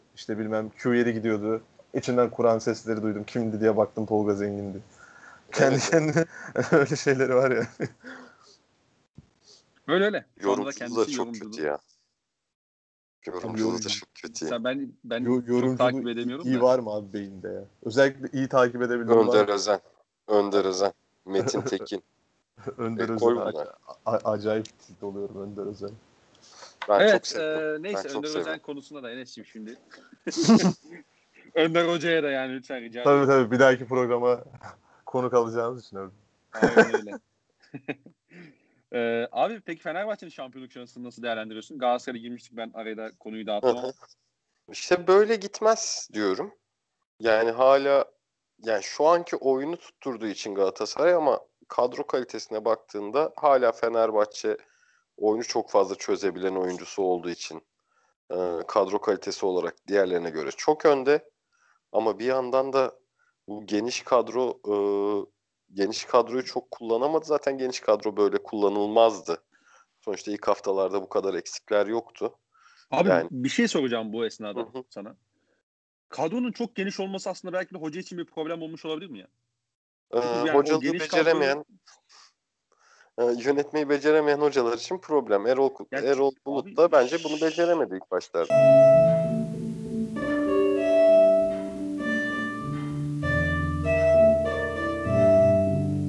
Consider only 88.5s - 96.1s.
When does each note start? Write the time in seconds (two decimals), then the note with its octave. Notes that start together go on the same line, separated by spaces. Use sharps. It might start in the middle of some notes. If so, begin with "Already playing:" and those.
Already playing: C#3 A3 E5
88.63 C#4
88.93 E3
89.24 A3
89.54 A3
89.85 A3
90.16 D4 D5
90.46 G4 C#5
90.77 G4 E5
91.08 G3
91.38 D4
91.68 D4
91.99 A3 D5
92.30 A3
92.61 D3
92.91 D3
93.22 E2 D5
93.53 D3
93.83 A#4 E5
94.14 A3
94.44 A#4 D5
94.75 E4 D5
95.05 G2 E5
95.37 G2
95.67 D3